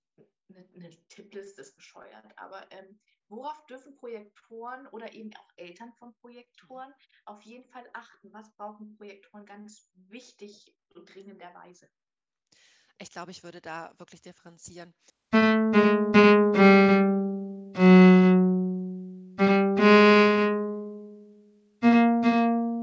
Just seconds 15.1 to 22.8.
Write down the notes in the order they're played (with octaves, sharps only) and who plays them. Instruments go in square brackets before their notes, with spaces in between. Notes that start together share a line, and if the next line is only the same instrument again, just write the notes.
[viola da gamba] A3
G#3
G#3
G3
F#3
G3
G#3
A#3
A#3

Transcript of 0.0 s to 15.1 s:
eine, eine Tippliste ist bescheuert, aber ähm, worauf dürfen Projektoren oder eben auch Eltern von Projektoren auf jeden Fall achten? Was brauchen Projektoren ganz wichtig und dringenderweise? Ich glaube, ich würde da wirklich differenzieren,